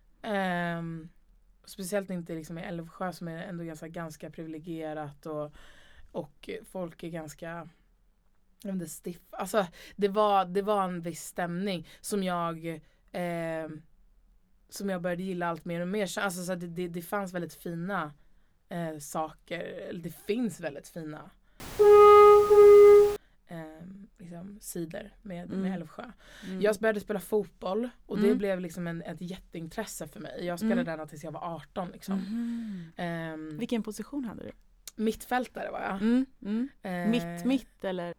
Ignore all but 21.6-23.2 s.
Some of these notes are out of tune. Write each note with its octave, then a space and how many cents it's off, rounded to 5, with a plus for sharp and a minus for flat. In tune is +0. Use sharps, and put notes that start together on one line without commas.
G#4 -5
G#4 -20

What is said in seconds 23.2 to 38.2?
eh, liksom, sidor med, Mm. med Älvsjö. Mm. Jag började spela fotboll och det Mm. blev liksom en, ett jätteintresse för mig. Jag spelade Mm. den tills jag var 18 liksom. Ehm, Vilken position hade du? mittfältare var jag. Mm. Eh, Mitt, mitt eller?